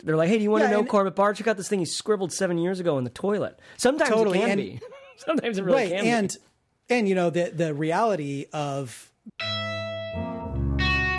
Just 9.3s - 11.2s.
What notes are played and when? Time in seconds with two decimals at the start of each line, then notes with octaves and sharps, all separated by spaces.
9.41 G#2 E5
10.12 F2 A#3
10.47 C#2 A#2
10.80 F#4